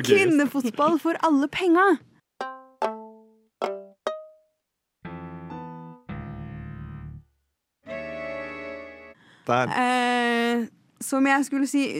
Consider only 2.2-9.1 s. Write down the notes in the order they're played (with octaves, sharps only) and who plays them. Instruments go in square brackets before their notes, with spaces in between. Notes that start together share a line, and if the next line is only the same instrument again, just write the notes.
[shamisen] C4
A3 E5 A5
G3 A#3 E5
D#5
[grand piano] F2 [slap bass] E3
[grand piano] B3 A5
[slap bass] D1 D#3 [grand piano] C#2
[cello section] D#2 D4 G#4 C#5 E5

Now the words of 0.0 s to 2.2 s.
Kvinnefotball for alle penga!